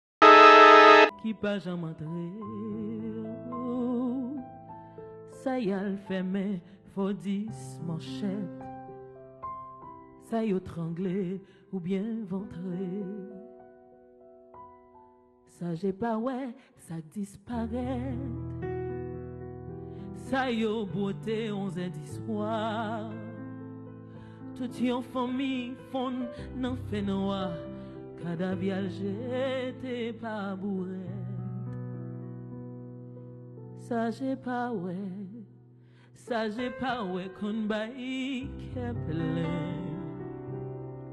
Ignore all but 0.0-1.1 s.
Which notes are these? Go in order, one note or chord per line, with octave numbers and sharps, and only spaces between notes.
D#4 G#4 A4 E5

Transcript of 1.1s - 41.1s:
qui pas jamais Sa yal feme fodis manchet Sa yo trangle ou bien ventre Sa je pa we, sa disparet Sa yo bote onzen diswa Tout yon fami fon nan fenwa Kada vial jete pa bouret Sa je pa we Sa je pa we kon bayi keple.